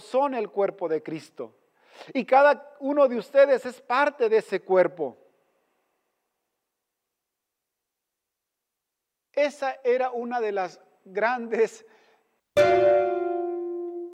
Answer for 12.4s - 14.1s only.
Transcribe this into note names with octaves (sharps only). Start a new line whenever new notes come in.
F4 F#4 D5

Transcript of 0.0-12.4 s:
son el cuerpo de Cristo y cada uno de ustedes es parte de ese cuerpo. Esa era una de las grandes